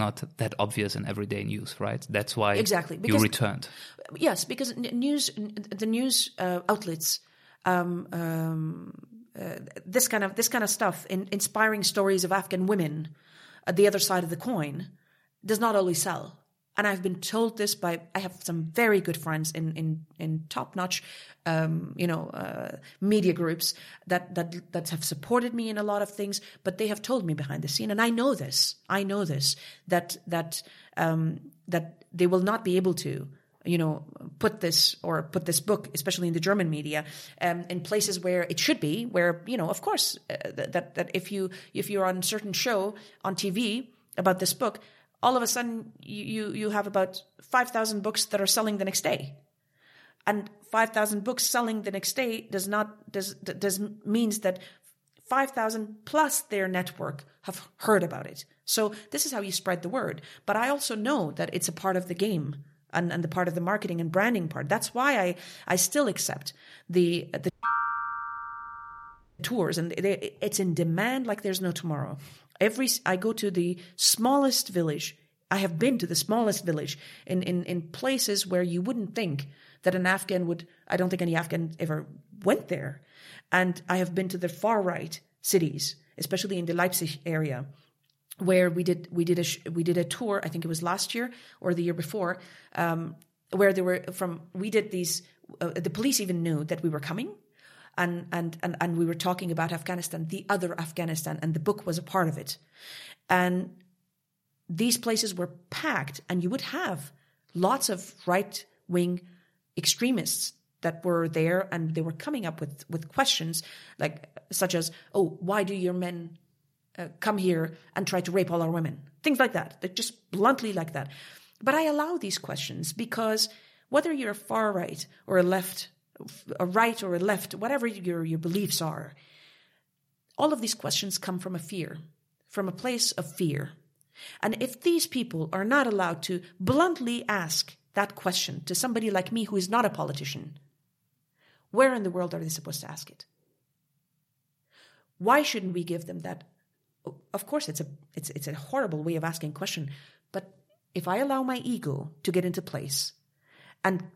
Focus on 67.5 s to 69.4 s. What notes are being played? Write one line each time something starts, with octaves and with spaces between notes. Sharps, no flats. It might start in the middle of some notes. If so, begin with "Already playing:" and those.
A#5 D6 E6 F6 G6